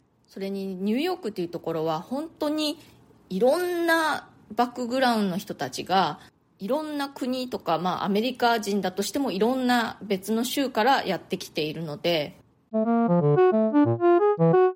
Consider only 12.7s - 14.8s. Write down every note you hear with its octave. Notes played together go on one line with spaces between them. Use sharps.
A3
A#3
F3
D3
F#4
A3
D4
A#2
F4
G#4
E3
F#4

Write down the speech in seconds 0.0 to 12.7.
それにニューヨークっていうところは本当にいろんなバックグラウンドの人たちがいろんな国とか、まあアメリカ人だとしてもいろんな別の州からやってきているので、